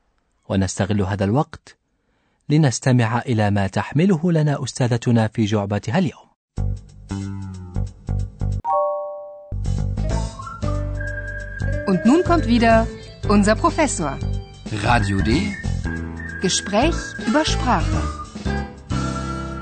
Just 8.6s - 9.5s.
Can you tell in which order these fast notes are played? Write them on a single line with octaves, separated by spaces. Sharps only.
A#5 G5 C#6 D5